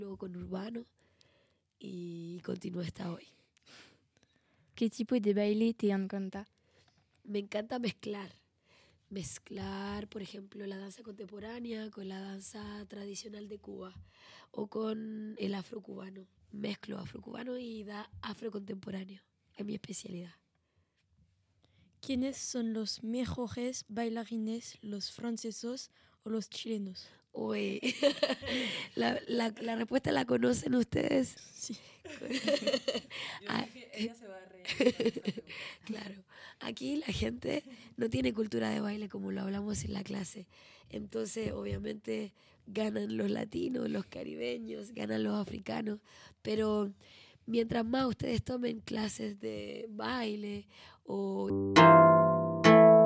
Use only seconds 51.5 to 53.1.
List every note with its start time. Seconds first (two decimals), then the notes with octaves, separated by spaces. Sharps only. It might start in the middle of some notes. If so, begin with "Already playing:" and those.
Already playing: G2
51.76 E3 A#3 F4 C5
52.64 E3 A3 E4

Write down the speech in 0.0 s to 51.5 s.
luego con urbano y continúo hasta hoy. ¿Qué tipo de baile te encanta? me encanta mezclar. Mezclar, por ejemplo, la danza contemporánea con la danza tradicional de Cuba o con el afrocubano. Mezclo afrocubano y da afrocontemporáneo. Es mi especialidad. ¿Quiénes son los mejores bailarines, los franceses o los chilenos? Uy, la, la, la respuesta la conocen ustedes. Sí. Ah, Claro, aquí la gente no tiene cultura de baile como lo hablamos en la clase. Entonces, obviamente, ganan los latinos, los caribeños, ganan los africanos. Pero mientras más ustedes tomen clases de baile o